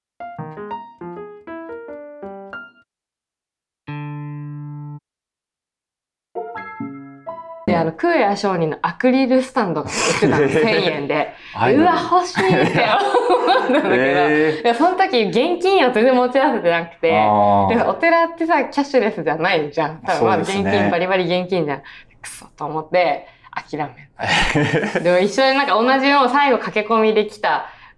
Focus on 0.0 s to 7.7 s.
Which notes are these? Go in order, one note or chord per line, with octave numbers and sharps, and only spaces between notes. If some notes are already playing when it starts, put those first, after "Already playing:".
F5
D#3
G#3
A#5
F3
G#4
E4
A#4
D4
G3
F6
D3
A4 A#4 F5
A5 E6 G#6 C7
C#3
E5 B5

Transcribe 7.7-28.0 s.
で、あの、空也上人のアクリルスタンドが売ってたの、 1000円で。うわ、欲しいって思ったんだけど、えいやその時現金を全然持ち合わせてなくて、でお寺ってさ、キャッシュレスじゃないじゃん。多分まだ現そうですね。金、バリバリ現金じゃん。くそと思って、諦める。でも一緒になんか同じのを最後駆け込みできた